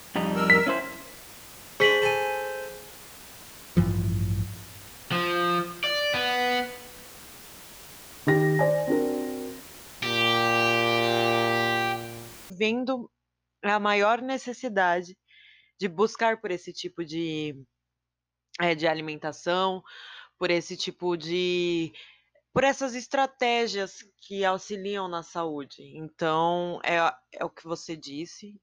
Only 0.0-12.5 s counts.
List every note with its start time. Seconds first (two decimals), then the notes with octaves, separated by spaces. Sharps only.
0.15 F2 G3 D#4
0.36 A#4 E6
0.50 B6
0.67 C#4 E4 C5
1.80 G#3 D4 G#4 C5 B6 F#7
2.02 A4 G#5
3.77 A1 G2 E3 F3
5.12 F3
5.84 D5
6.14 B3
8.27 D#3 G4 A#6
8.59 C5 D5 G#5
8.87 C4 D4 F#4 A#4
10.03 A#2 G4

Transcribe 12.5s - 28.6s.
vendo a maior necessidade de buscar por esse tipo de é, de alimentação, por esse tipo de. por essas estratégias que auxiliam na saúde. Então, é, é o que você disse